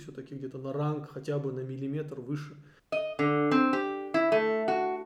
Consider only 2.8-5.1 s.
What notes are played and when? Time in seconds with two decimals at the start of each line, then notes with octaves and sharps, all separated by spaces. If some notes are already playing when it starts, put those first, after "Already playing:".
2.92 D#5
3.19 D3
3.51 C4
3.73 G4
4.14 E4
4.32 A3
4.68 F#4